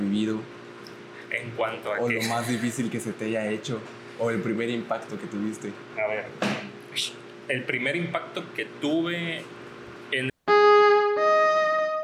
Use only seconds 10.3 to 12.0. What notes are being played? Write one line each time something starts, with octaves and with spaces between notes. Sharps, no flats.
G#4
D#5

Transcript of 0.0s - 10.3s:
vivido. En cuanto a... O lo más difícil que se te haya hecho. O el primer impacto que tuviste. A ver. El primer impacto que tuve en